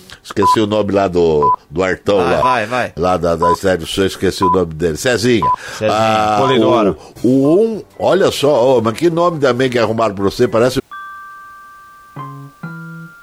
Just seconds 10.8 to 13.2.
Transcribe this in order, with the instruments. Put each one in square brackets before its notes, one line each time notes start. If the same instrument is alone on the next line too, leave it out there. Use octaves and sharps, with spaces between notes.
[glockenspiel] D6 G6
[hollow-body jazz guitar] C#3 C6
[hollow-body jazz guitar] E3 [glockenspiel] F6